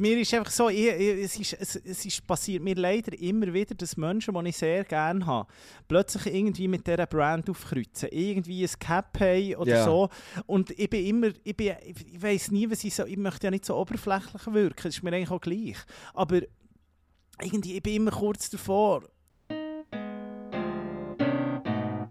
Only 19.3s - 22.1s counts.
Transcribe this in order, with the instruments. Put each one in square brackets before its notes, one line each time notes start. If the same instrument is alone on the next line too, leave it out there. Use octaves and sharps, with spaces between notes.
[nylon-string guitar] D#4
G#3 B3
D2 F3 G3 G#3 C4
C3 D#3 B3 C#4 D4
G#2 B2 A3 D#4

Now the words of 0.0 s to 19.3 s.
mir ist einfach so, ich, ich, es, ist, es, es ist passiert mir leider immer wieder, dass Menschen, die ich sehr gerne habe, plötzlich irgendwie mit dieser Brand aufkreuzen. Irgendwie ein Cap haben oder Ja. so. Und ich bin immer, ich, bin, ich weiss nie, was ich so, ich möchte ja nicht so oberflächlich wirken, das ist mir eigentlich auch gleich. Aber irgendwie, ich bin immer kurz davor,